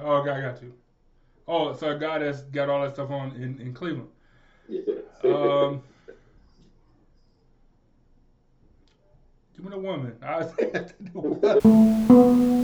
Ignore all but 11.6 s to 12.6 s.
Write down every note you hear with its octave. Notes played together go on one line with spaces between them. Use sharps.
A3
B3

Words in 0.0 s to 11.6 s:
Oh, okay, I got you. Oh, so a guy that's got all that stuff on in, in Cleveland. saying. Um, give me the woman. I said